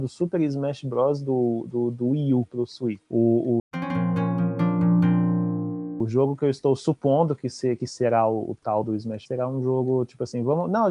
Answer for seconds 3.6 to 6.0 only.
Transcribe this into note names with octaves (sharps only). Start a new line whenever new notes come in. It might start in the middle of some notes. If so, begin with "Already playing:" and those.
F3 C4
C#4
A#2 C4
A#2 C#4
F3
F3 D4
A#2
A#2 C4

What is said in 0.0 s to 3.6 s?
do Super Smash Bros. do, do, do Wii U pro Switch. O,